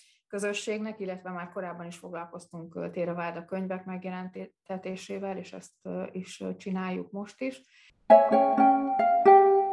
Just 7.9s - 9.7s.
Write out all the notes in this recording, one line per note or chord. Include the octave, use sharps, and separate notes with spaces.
C#5 E5 G#5
C#4 C#5 G5
C#4 G5
F5
G4 G5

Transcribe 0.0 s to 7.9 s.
közösségnek, illetve már korábban is foglalkoztunk Téraváda könyvek megjelentetésével, és ezt is csináljuk most is,